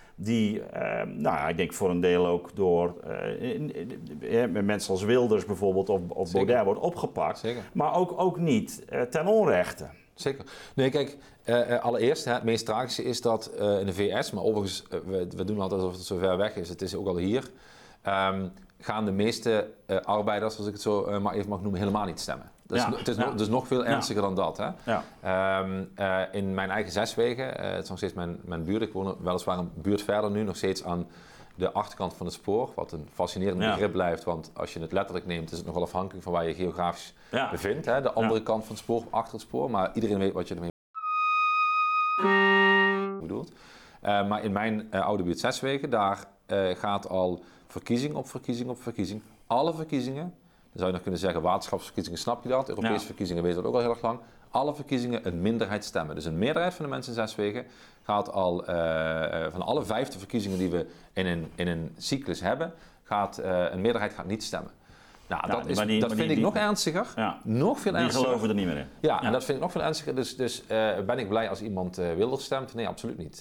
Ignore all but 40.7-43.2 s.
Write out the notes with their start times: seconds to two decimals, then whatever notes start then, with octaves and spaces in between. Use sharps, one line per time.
40.97 D#6
42.19 G3 A#5